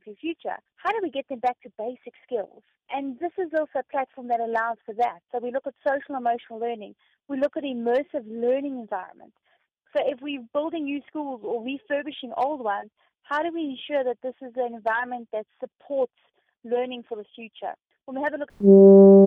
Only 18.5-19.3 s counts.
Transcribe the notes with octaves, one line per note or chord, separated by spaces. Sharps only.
G3